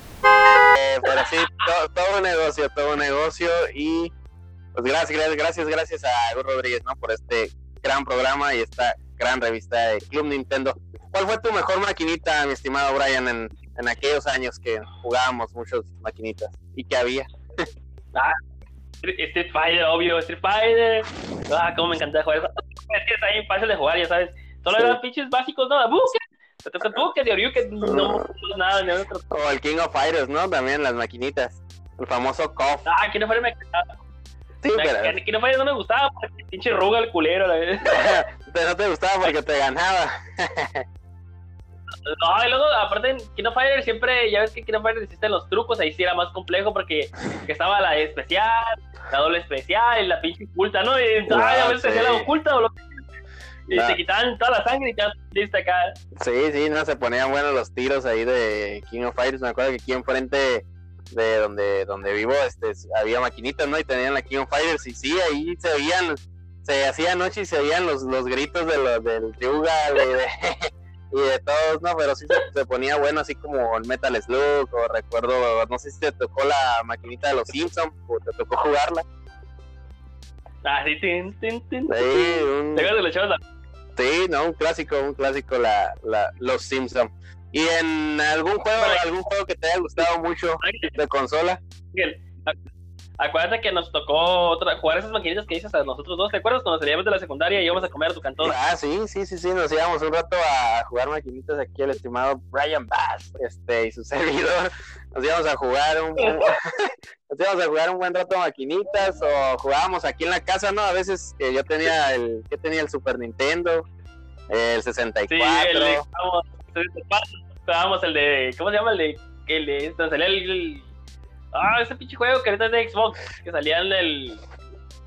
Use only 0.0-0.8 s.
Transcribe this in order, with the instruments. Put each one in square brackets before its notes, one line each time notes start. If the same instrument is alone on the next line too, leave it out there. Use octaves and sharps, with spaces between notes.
[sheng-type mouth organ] G#4 C5 C6
A#5
B4 B5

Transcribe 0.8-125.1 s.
pero sí, todo, un negocio, todo un negocio. Y pues gracias, gracias, gracias a Gus Rodríguez, ¿no? Por este gran programa y esta gran revista de Club Nintendo. ¿Cuál fue tu mejor maquinita, mi estimado Brian, en, en aquellos años que jugábamos muchas maquinitas? ¿Y que había? ah, Street Fighter, obvio, Street Fighter. Ah, cómo me encantaba jugar. Es que es ahí fácil de jugar, ya sabes. Solo eran pinches básicos, O el King of Fighters, ¿no? También las maquinitas. El famoso KOF. Ah, King of Fighters me encantaba. Sí, pero... King of Fighters no me gustaba porque pinche ruga el culero. La no te gustaba porque te ganaba. No, y luego, aparte en King of Fighters siempre, ya ves que King of Fighters existen los trucos, ahí sí era más complejo porque estaba la especial, la doble especial y la pinche oculta, ¿no? Y ah, a veces sí. la oculta o lo que Y No. te quitaban toda la sangre y ya listo acá. Sí, sí, no, se ponían buenos los tiros ahí de King of Fighters. Me acuerdo que aquí enfrente de donde, donde vivo este, había maquinitas, ¿no? Y tenían la King of Fighters. Y sí, ahí se veían, se hacía noche y se veían los, los gritos de los, del Ryugal y de, y de todos, ¿no? Pero sí se, se ponía bueno, así como el Metal Slug. O recuerdo, no sé si te tocó la maquinita de los Simpsons o te tocó jugarla. Ah, sí, tin, tin, tin. Sí, un, ¿Te acuerdas de los chavos? Sí, no, un clásico, un clásico la, la, los Simpson. Y en algún juego, algún juego que te haya gustado mucho de consola. Miguel, Acuérdate que nos tocó otra, jugar esas maquinitas que dices a nosotros dos. ¿Te acuerdas cuando salíamos de la secundaria y íbamos a comer a tu cantón? Ah, sí, sí, sí, sí, nos íbamos un rato a jugar maquinitas aquí el estimado Brian Bass, este, y su servidor. Nos íbamos a jugar un, un- nos íbamos a jugar un buen rato maquinitas o jugábamos aquí en la casa, ¿no? A veces que yo tenía el, que tenía el Super Nintendo, el 64. Sí, el jugábamos el de, ¿cómo se llama? El de, el de, el, el- ah, ese pinche juego que ahorita es de Xbox, que salía en el,